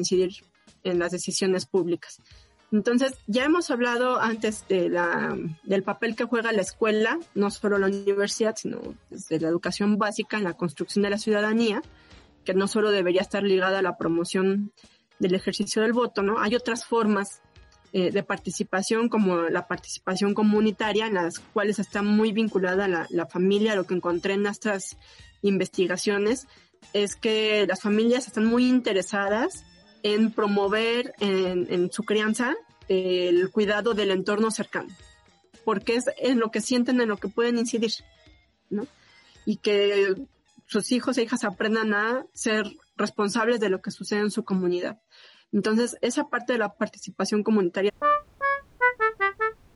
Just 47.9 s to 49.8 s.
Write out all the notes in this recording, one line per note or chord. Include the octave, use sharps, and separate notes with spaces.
D5
C#5
B4
A4
G4
A4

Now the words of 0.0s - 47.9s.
incidir en las decisiones públicas. Entonces, ya hemos hablado antes de la, del papel que juega la escuela, no solo la universidad, sino desde la educación básica en la construcción de la ciudadanía, que no solo debería estar ligada a la promoción del ejercicio del voto, ¿no? Hay otras formas eh, de participación, como la participación comunitaria, en las cuales está muy vinculada la, la familia, lo que encontré en nuestras investigaciones, es que las familias están muy interesadas en promover en, su crianza el cuidado del entorno cercano, porque es en lo que sienten, en lo que pueden incidir, ¿no? Y que sus hijos e hijas aprendan a ser responsables de lo que sucede en su comunidad. Entonces, esa parte de la participación comunitaria